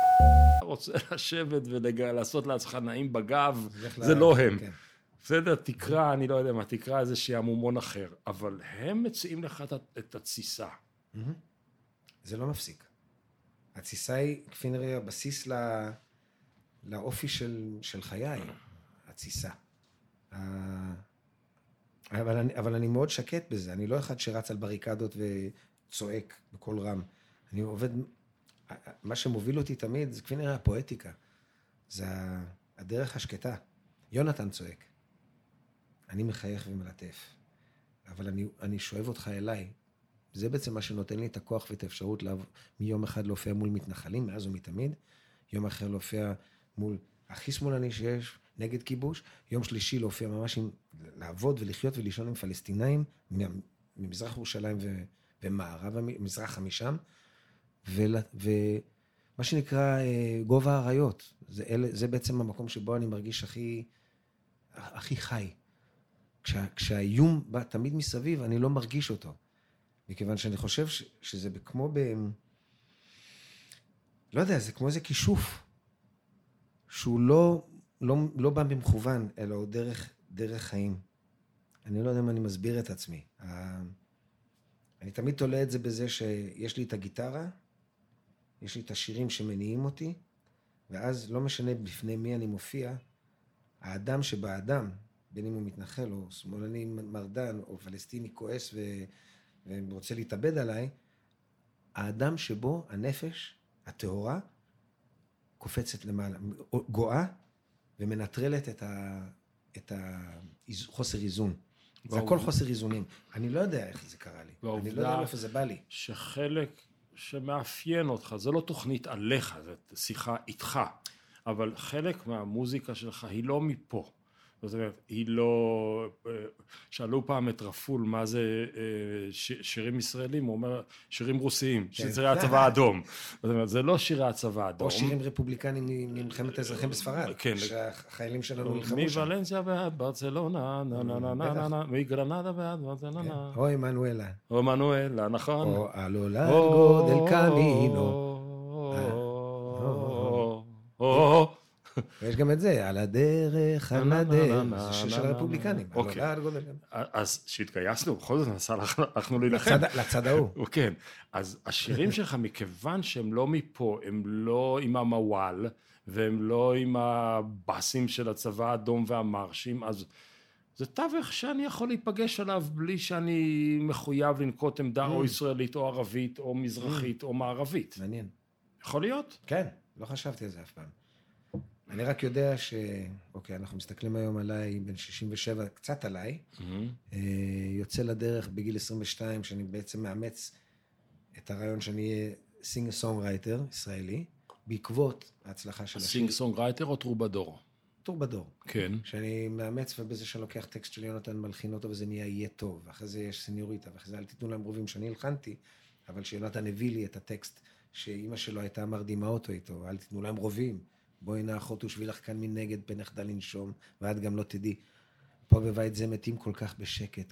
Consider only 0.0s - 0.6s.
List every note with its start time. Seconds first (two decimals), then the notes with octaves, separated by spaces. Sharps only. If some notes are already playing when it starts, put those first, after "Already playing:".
Already playing: F#5
0.20 D2